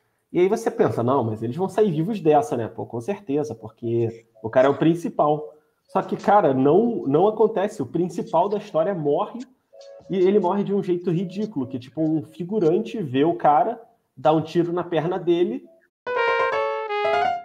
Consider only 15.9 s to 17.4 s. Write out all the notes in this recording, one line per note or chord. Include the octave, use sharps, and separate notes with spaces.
B4
A#4 C5
C5
C5
A4 C#5
G#4
E5
F5
F#5
F5